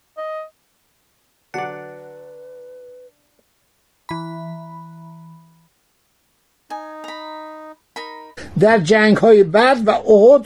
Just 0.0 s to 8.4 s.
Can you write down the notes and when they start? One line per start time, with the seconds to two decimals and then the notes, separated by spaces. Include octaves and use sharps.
0.17 D#5
1.54 D3 F#3 D4 B4 D5 F#5
4.09 E3 B5
6.70 D#4 G#5
7.04 A#5 B5
7.96 D#4 A#4 B5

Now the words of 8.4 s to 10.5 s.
در جنگ های بعد و احد